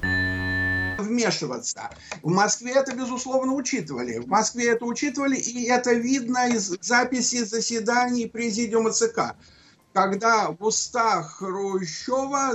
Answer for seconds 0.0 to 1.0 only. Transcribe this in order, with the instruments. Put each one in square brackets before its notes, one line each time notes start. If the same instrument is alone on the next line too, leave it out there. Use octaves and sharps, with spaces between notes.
[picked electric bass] F#2 [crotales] A6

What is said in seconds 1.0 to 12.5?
вмешиваться. В Москве это, безусловно, учитывали. В Москве это учитывали, и это видно из записи заседаний Президиума ЦК когда в устах Хрущева